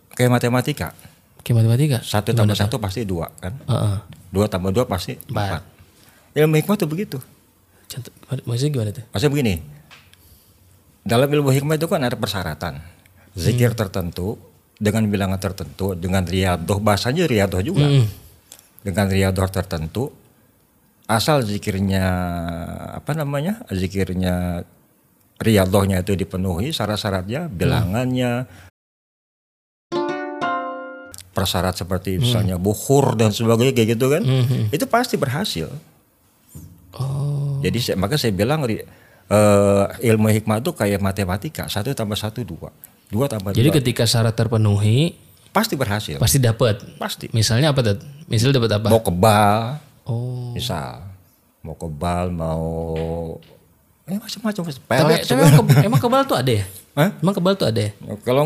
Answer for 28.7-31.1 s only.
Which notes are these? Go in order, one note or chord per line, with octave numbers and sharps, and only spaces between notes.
D4 F4
F#4
C4 F5 C6 F6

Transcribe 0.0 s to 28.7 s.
kayak matematika. Kayak matematika. Satu tambah satu pasti dua kan. Heeh. Dua tambah dua pasti Empat. empat. Ilmu hikmah tuh begitu. Contoh, maksudnya gimana tuh? Maksudnya begini. Dalam ilmu hikmah itu kan ada persyaratan. Zikir tertentu dengan bilangan tertentu dengan riadoh bahasanya riadoh juga. Hmm. Dengan riadoh tertentu asal zikirnya apa namanya? Zikirnya riadohnya itu dipenuhi syarat-syaratnya, bilangannya,